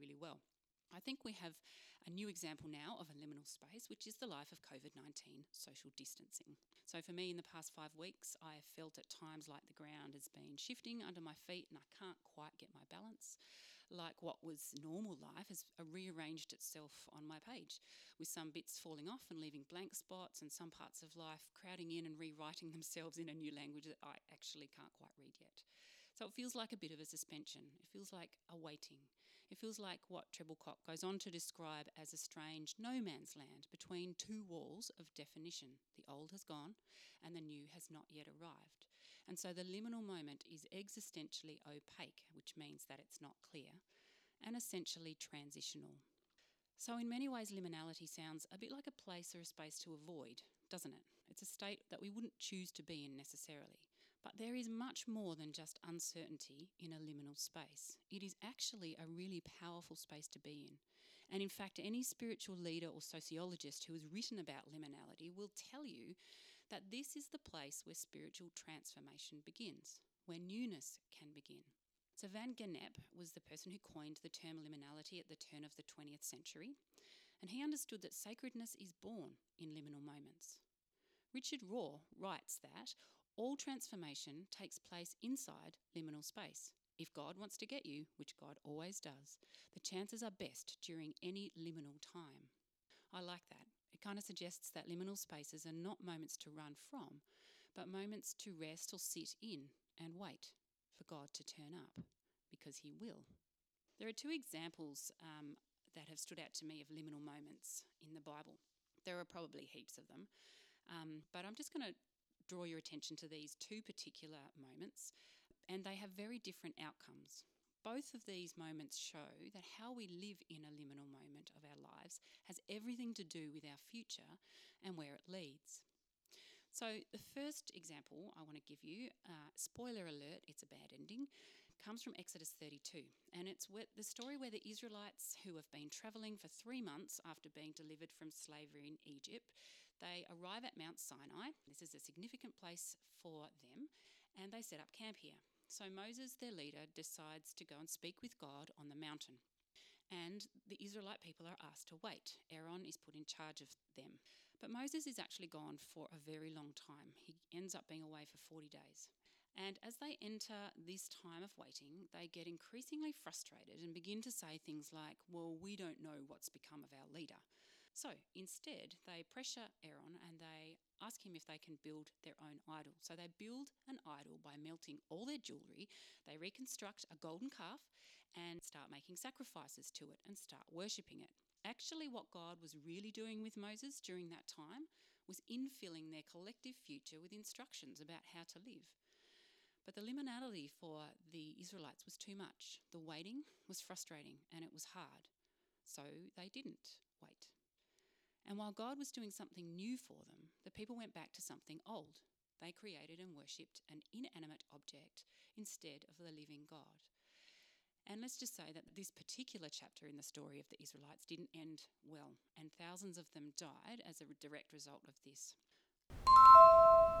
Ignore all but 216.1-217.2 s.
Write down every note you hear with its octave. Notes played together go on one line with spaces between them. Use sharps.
C6
E6
C6
E5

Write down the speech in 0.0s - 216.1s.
really well. I think we have a new example now of a liminal space, which is the life of COVID 19 social distancing. So, for me, in the past five weeks, I have felt at times like the ground has been shifting under my feet and I can't quite get my balance. Like what was normal life has rearranged itself on my page, with some bits falling off and leaving blank spots, and some parts of life crowding in and rewriting themselves in a new language that I actually can't quite read yet. So it feels like a bit of a suspension. It feels like a waiting. It feels like what Trebilcock goes on to describe as a strange no man's land between two walls of definition. The old has gone and the new has not yet arrived. And so the liminal moment is existentially opaque, which means that it's not clear, and essentially transitional. So, in many ways, liminality sounds a bit like a place or a space to avoid, doesn't it? It's a state that we wouldn't choose to be in necessarily. But there is much more than just uncertainty in a liminal space. It is actually a really powerful space to be in. And in fact, any spiritual leader or sociologist who has written about liminality will tell you that this is the place where spiritual transformation begins, where newness can begin. So, Van Gennep was the person who coined the term liminality at the turn of the 20th century, and he understood that sacredness is born in liminal moments. Richard Rohr writes that all transformation takes place inside liminal space. If God wants to get you, which God always does, the chances are best during any liminal time. I like that. It kind of suggests that liminal spaces are not moments to run from, but moments to rest or sit in and wait for God to turn up, because He will. There are two examples um, that have stood out to me of liminal moments in the Bible. There are probably heaps of them, um, but I'm just going to draw your attention to these two particular moments, and they have very different outcomes. Both of these moments show that how we live in a liminal moment of our lives has everything to do with our future and where it leads. So, the first example I want to give you, uh, spoiler alert, it's a bad ending, comes from Exodus 32. And it's the story where the Israelites, who have been travelling for three months after being delivered from slavery in Egypt, they arrive at Mount Sinai. This is a significant place for them, and they set up camp here. So, Moses, their leader, decides to go and speak with God on the mountain. And the Israelite people are asked to wait. Aaron is put in charge of them. But Moses is actually gone for a very long time. He ends up being away for 40 days. And as they enter this time of waiting, they get increasingly frustrated and begin to say things like, Well, we don't know what's become of our leader. So instead, they pressure Aaron and they ask him if they can build their own idol. So they build an idol by melting all their jewelry, they reconstruct a golden calf and start making sacrifices to it and start worshipping it. Actually, what God was really doing with Moses during that time was infilling their collective future with instructions about how to live. But the liminality for the Israelites was too much. The waiting was frustrating and it was hard. So they didn't wait. And while God was doing something new for them, the people went back to something old. They created and worshipped an inanimate object instead of the living God. And let's just say that this particular chapter in the story of the Israelites didn't end well, and thousands of them died as a direct result of this.